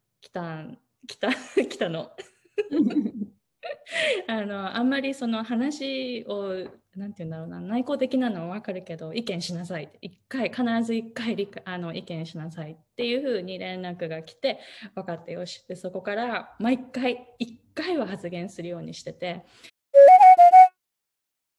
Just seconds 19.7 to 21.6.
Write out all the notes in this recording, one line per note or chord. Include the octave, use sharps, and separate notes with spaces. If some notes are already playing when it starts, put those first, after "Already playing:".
C#5
F#5
G#5
F#5
F5
F#5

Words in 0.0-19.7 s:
来た、来た、来たの。あの、あんまりその話を、なんて言うんだろうな、内向的なのはわかるけど、意見しなさい。一回、必ず一回あの意見しなさいっていうふうに連絡が来て、分かってよし。で、そこから毎回、一回は発言するようにしてて、